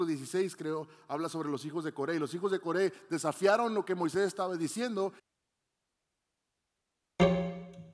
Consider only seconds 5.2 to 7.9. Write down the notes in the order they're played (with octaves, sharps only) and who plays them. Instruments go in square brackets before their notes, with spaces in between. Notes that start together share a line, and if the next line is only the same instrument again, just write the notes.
[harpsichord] F3 G4 C#5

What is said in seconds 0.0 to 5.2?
16, creo, habla sobre los hijos de Coré. Y los hijos de Coré desafiaron lo que Moisés estaba diciendo.